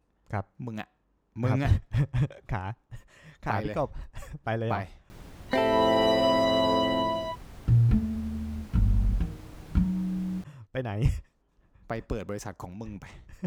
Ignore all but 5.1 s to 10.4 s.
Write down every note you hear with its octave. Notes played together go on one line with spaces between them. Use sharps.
F2 A2 C4 G4 A4 E5 B5
A#2
D#2 A3
D1 G1
D#3
F#3 D#4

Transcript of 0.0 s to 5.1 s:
ครับ มึงอะมึงอะขาขาไปเลยพี่กบไปเลยเหรไปอ